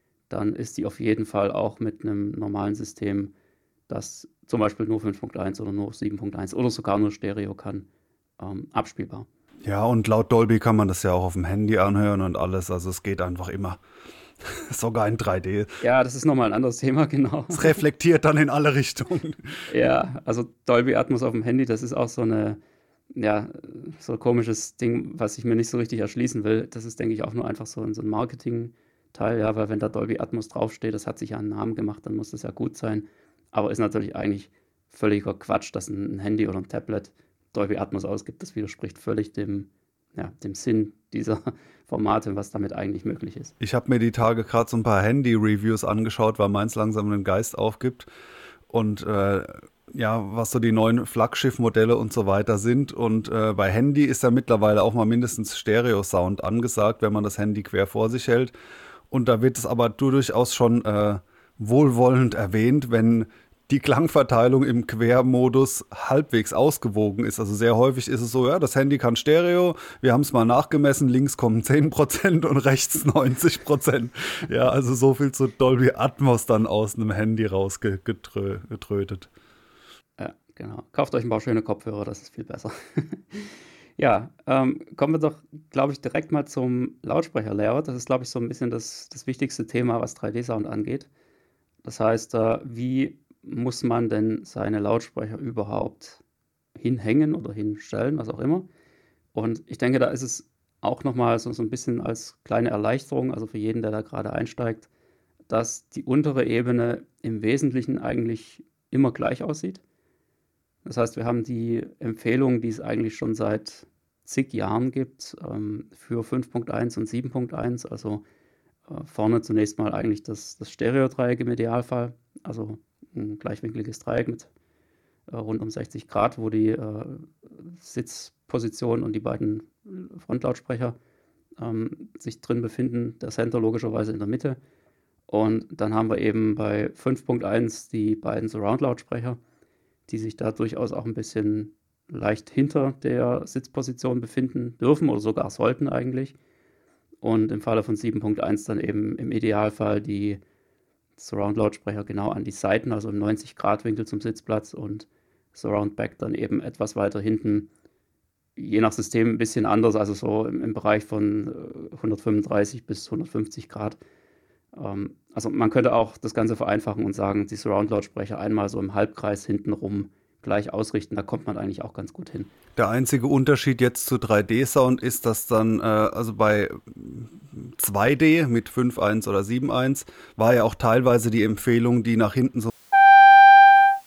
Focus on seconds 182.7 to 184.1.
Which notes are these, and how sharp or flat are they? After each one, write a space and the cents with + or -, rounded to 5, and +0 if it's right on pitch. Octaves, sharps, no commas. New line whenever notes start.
G5 +10